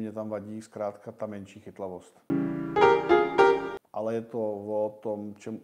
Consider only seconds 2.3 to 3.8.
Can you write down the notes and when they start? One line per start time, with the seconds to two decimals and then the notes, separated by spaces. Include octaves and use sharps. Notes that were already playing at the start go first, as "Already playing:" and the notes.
Already playing: C#3 E3 G3
2.76 G#4
2.81 G4 A#4
3.09 F4 G#4
3.38 G4 A#4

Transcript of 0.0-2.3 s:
mě tam vadí zkrátka ta menší chytlavost.